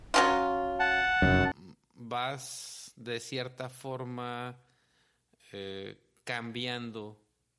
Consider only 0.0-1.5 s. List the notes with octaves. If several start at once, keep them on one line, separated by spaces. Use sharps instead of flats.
F#3 C#4 F4
F#5 A5
F1 F#2